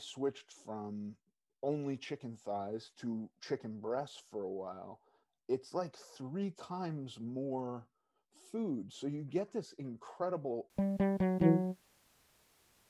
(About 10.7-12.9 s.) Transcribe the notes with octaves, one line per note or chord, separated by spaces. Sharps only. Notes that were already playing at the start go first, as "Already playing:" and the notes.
G3
G3
F#3
E3 F#3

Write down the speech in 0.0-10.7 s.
switched from only chicken thighs to chicken breasts for a while it's like three times more food. So you get this incredible